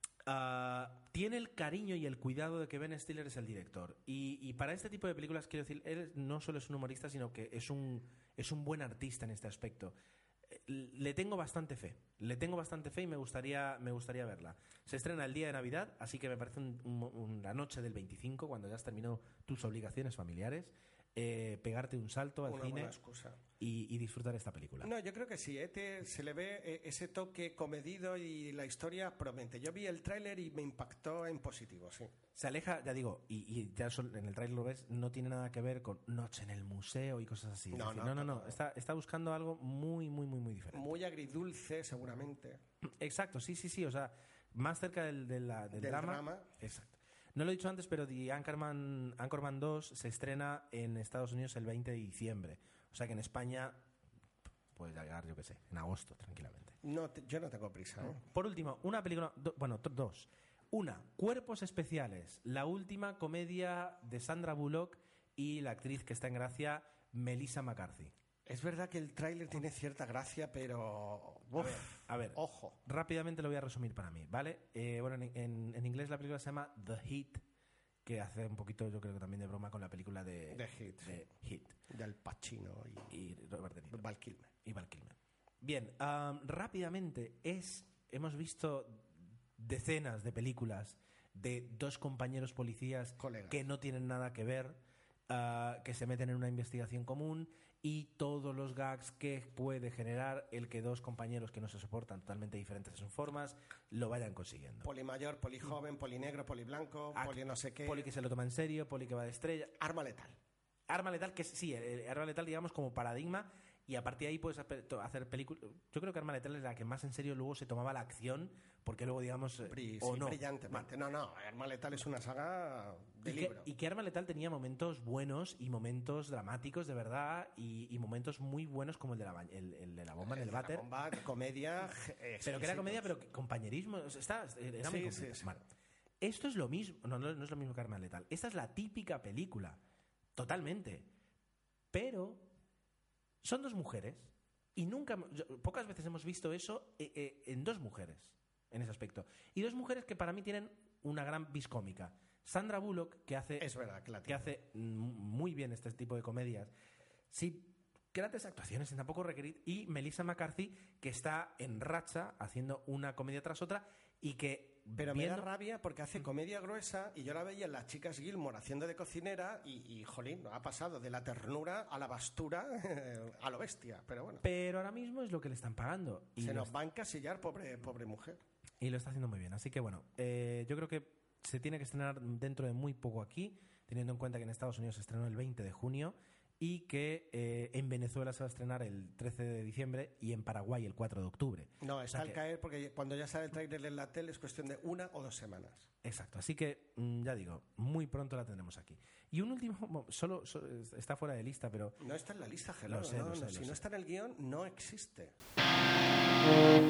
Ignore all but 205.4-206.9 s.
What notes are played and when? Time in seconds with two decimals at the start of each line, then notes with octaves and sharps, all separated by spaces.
205.59 C2 F3
206.44 D#3